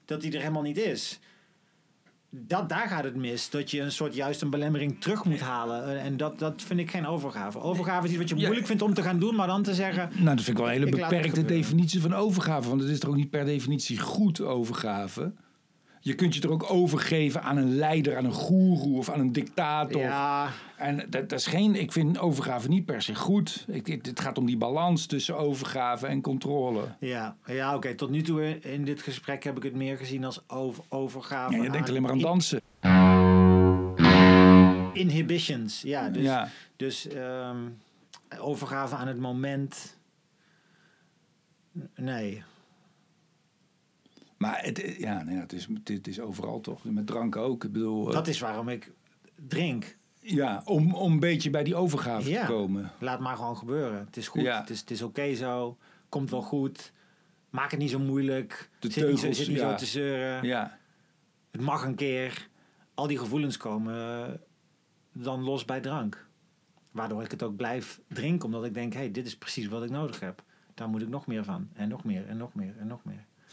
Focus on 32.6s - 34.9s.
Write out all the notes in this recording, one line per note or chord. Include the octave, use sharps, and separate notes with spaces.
F#2
E2
F#2